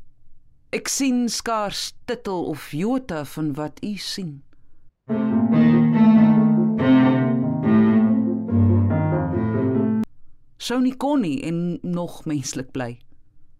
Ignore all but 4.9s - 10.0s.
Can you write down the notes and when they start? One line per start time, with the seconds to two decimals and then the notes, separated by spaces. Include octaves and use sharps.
5.09 C3 A3
5.30 A#2
5.52 D#3 A#3
5.72 F3
5.94 A3 A#3
6.16 D#3
6.36 A3
6.57 F3
6.79 C3 A3
7.00 D3
7.21 A#3
7.42 D#3
7.63 A2 G3
7.85 A#2
8.06 C4
8.27 F3
8.48 G2 A#3
8.69 F3
8.90 D#3
9.12 F2
9.32 A2 F3
9.54 C3
9.75 A3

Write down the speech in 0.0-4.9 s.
Ek sien skaars titel of jota van wat u sien.